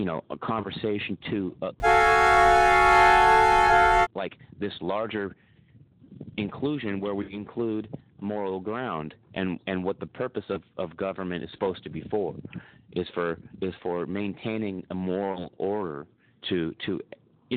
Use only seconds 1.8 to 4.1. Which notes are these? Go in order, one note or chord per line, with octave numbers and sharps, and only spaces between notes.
F#4 A4 F5 G#5
F#4 A4 F5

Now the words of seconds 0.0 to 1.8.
know, a conversation to uh,